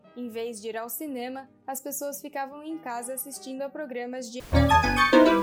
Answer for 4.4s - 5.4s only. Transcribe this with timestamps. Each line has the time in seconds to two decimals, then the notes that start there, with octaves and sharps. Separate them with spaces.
4.52 D#2 A#2 C#4 D5
4.69 E2 A5 D#6 G#6
4.82 G1 B3 G#5 D#7
4.96 C#6 D#6 G6 A6 C#7
5.13 B3 D#4 E4 A#4 C5
5.25 G3 E4 B4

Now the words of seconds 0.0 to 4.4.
Em vez de ir ao cinema, as pessoas ficavam em casa assistindo a programas de